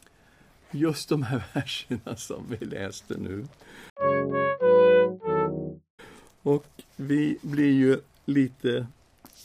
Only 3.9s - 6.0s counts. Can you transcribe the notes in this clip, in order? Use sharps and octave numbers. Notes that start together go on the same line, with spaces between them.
F#2 C#3 G#3 C#5
C#5
G#2 F#3 B4
E2 D#3 F#3 A4